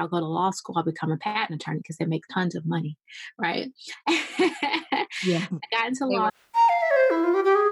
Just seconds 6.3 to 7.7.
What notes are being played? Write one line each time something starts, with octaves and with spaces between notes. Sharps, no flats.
A#5
F5
E5
C#5
C5
E4
F4
G4
G4
G#4